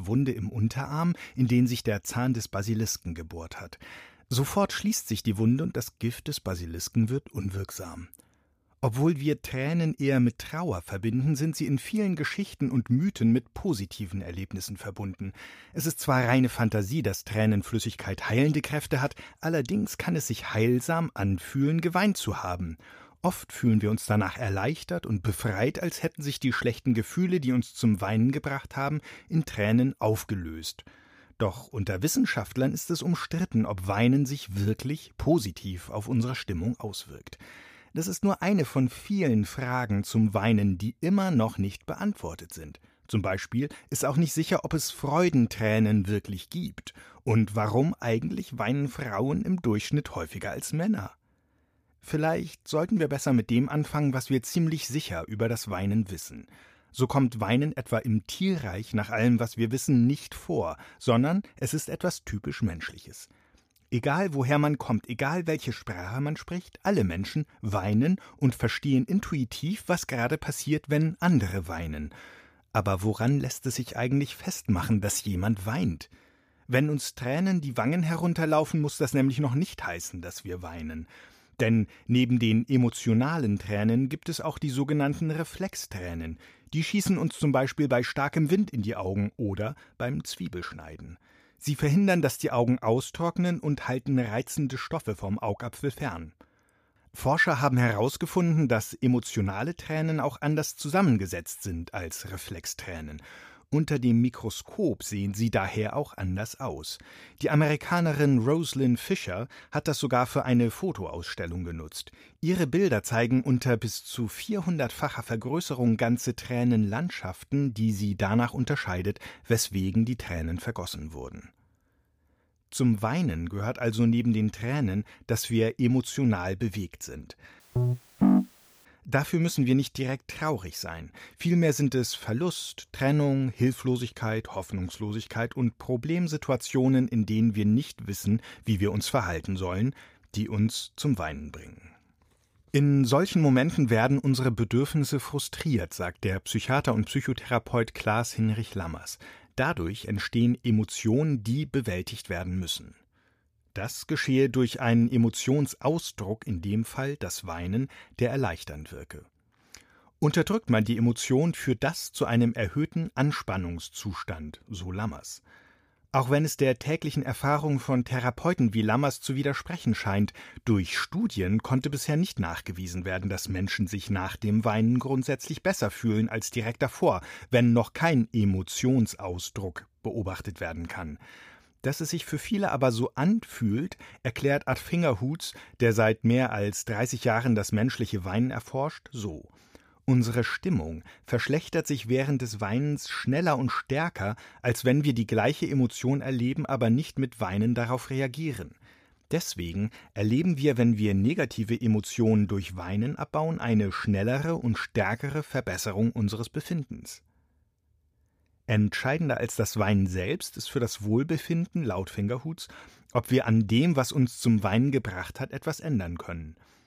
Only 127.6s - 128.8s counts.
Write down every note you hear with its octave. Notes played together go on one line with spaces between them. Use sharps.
B2
G3 B3 D4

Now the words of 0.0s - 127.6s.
Wunde im Unterarm, in den sich der Zahn des Basilisken gebohrt hat. Sofort schließt sich die Wunde und das Gift des Basilisken wird unwirksam. Obwohl wir Tränen eher mit Trauer verbinden, sind sie in vielen Geschichten und Mythen mit positiven Erlebnissen verbunden. Es ist zwar reine Fantasie, dass Tränenflüssigkeit heilende Kräfte hat, allerdings kann es sich heilsam anfühlen, geweint zu haben. Oft fühlen wir uns danach erleichtert und befreit, als hätten sich die schlechten Gefühle, die uns zum Weinen gebracht haben, in Tränen aufgelöst. Doch unter Wissenschaftlern ist es umstritten, ob Weinen sich wirklich positiv auf unsere Stimmung auswirkt. Das ist nur eine von vielen Fragen zum Weinen, die immer noch nicht beantwortet sind. Zum Beispiel ist auch nicht sicher, ob es Freudentränen wirklich gibt und warum eigentlich weinen Frauen im Durchschnitt häufiger als Männer. Vielleicht sollten wir besser mit dem anfangen, was wir ziemlich sicher über das Weinen wissen. So kommt Weinen etwa im Tierreich nach allem, was wir wissen, nicht vor, sondern es ist etwas typisch Menschliches. Egal woher man kommt, egal welche Sprache man spricht, alle Menschen weinen und verstehen intuitiv, was gerade passiert, wenn andere weinen. Aber woran lässt es sich eigentlich festmachen, dass jemand weint? Wenn uns Tränen die Wangen herunterlaufen, muss das nämlich noch nicht heißen, dass wir weinen. Denn neben den emotionalen Tränen gibt es auch die sogenannten Reflextränen. Die schießen uns zum Beispiel bei starkem Wind in die Augen oder beim Zwiebelschneiden. Sie verhindern, dass die Augen austrocknen und halten reizende Stoffe vom Augapfel fern. Forscher haben herausgefunden, dass emotionale Tränen auch anders zusammengesetzt sind als Reflextränen unter dem Mikroskop sehen sie daher auch anders aus. Die Amerikanerin Rosalind Fisher hat das sogar für eine Fotoausstellung genutzt. Ihre Bilder zeigen unter bis zu 400-facher Vergrößerung ganze Tränenlandschaften, die sie danach unterscheidet, weswegen die Tränen vergossen wurden. Zum Weinen gehört also neben den Tränen, dass wir emotional bewegt sind.